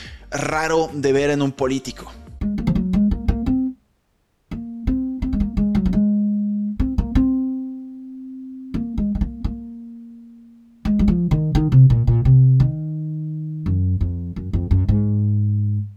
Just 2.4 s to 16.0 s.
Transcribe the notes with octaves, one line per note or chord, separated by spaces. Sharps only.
G#3
A#3
F3
F#3
G#3
A#3
A#3
C4
A#3
C4
C4
G#3
A#3
G#3
F#3
A#3
G#3
C4
A#3
C4
A#3
G#3
G#3
A#3
A#3
G#3
F#3
F3
D#3
D#3
C3
A#2
A#2
C3
D#3
F#2
F2
F#2
F2
F#2
G#2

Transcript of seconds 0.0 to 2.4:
raro de ver en un político,